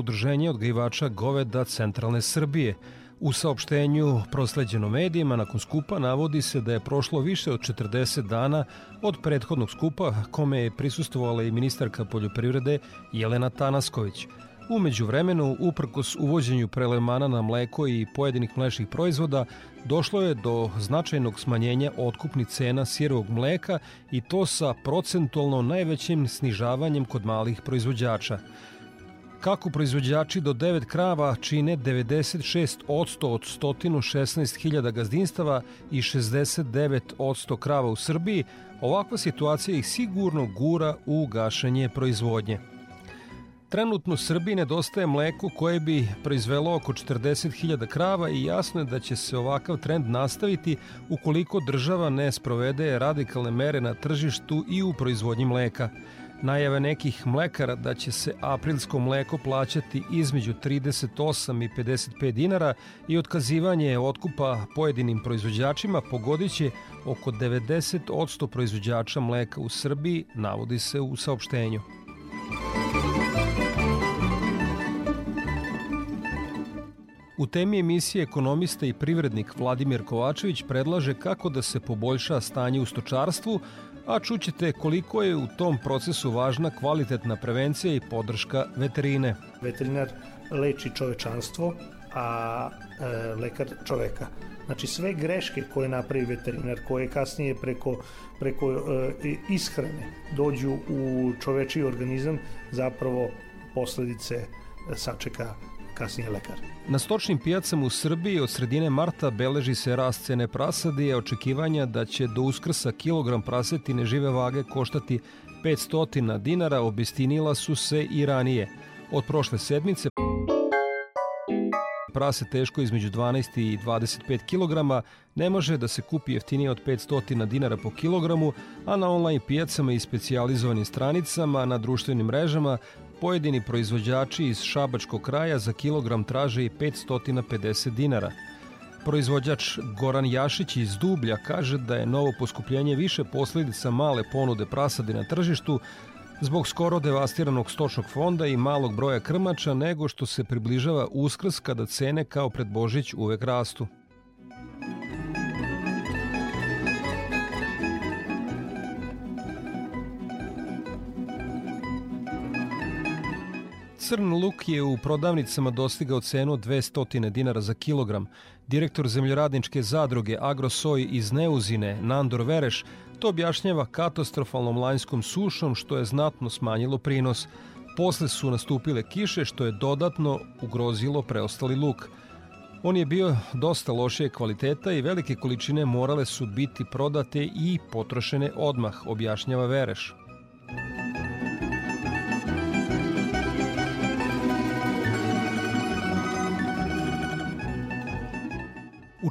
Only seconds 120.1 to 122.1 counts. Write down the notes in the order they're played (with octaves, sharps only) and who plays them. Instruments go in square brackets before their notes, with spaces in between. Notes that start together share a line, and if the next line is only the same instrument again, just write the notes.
[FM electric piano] A1 F2 A#3 C4 G#4 C6
C#4 D#4 F4 A4 C#5 D5
G#4 C#5 F5 G#5 G6 C7
C#5 D5 F#5 B5
G#3 B3 E4 G4
D5 D#5 G#5 C#6 D#6 B6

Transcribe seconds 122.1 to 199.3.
prase teško između 12 i 25 kg ne može da se kupi jeftinije od 500 dinara po kilogramu, a na online pijacama i specijalizovanim stranicama na društvenim mrežama pojedini proizvođači iz Šabačkog kraja za kilogram traže i 550 dinara. Proizvođač Goran Jašić iz Dublja kaže da je novo poskupljenje više posledica male ponude prasadi na tržištu zbog skoro devastiranog stočnog fonda i malog broja krmača nego što se približava uskrs kada cene kao pred Božić uvek rastu. Crn luk je u prodavnicama dostigao cenu 200 dinara za kilogram. Direktor zemljoradničke zadruge Agrosoj iz Neuzine, Nandor Vereš, to objašnjava katastrofalnom lanjskom sušom što je znatno smanjilo prinos. Posle su nastupile kiše što je dodatno ugrozilo preostali luk. On je bio dosta lošije kvaliteta i velike količine morale su biti prodate i potrošene odmah, objašnjava Vereš. U